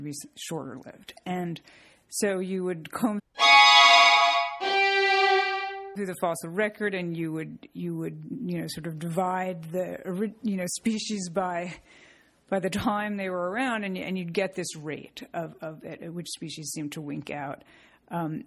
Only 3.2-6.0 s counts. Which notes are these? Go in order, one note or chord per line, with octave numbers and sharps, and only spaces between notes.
F5 G#5 B5 C#6 D#6
G4